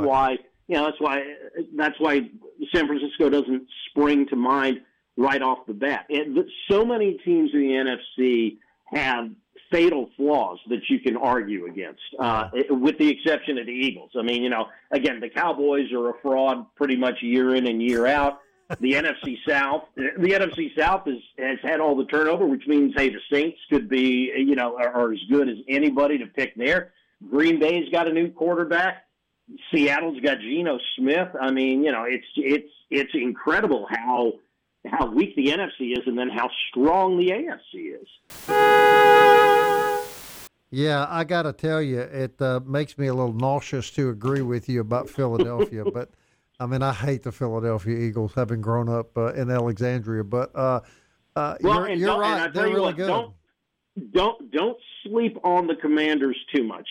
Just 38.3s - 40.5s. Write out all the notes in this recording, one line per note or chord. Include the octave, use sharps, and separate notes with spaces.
G#4 B4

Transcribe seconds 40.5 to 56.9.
Yeah, I got to tell you, it uh, makes me a little nauseous to agree with you about Philadelphia. but I mean, I hate the Philadelphia Eagles, having grown up uh, in Alexandria. But uh, uh well, you're, you're right; they're really what, good. Don't, don't don't sleep on the Commanders too much.